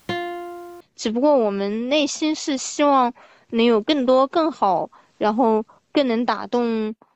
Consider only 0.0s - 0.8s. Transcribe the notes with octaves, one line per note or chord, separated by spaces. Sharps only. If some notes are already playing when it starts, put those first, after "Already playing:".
F4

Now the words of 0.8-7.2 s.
只不过我们内心是希望能有更多更好，然后更能打动